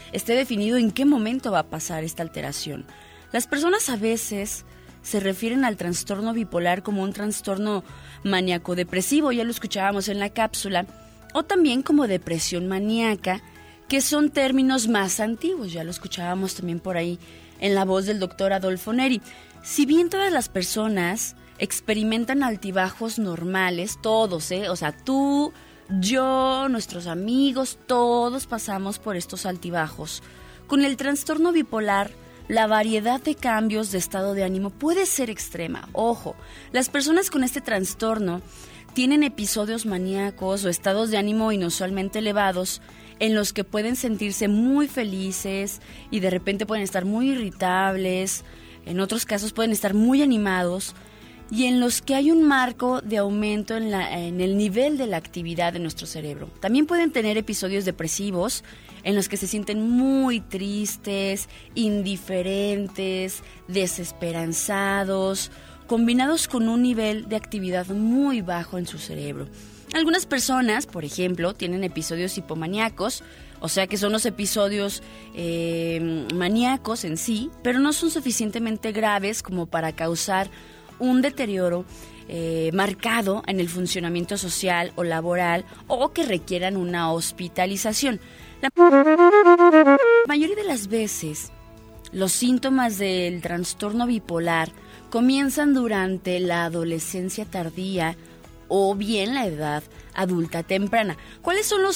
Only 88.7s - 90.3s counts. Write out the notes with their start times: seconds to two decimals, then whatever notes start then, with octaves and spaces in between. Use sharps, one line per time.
88.77 F4
88.91 C#4
89.04 D#4
89.17 F4
89.31 G#4
89.44 F4
89.58 F4
89.71 D#4
89.85 C#4
89.98 C#5
90.02 A#4